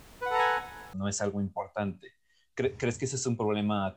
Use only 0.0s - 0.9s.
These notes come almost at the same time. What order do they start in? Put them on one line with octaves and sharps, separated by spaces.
B4 F#5 A4 A#5 G#5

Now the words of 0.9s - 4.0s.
no es algo importante. ¿Crees que ese es un problema